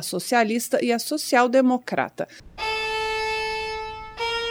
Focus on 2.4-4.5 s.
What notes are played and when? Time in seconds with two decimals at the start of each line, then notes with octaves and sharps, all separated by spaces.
2.59 A4
4.18 A#4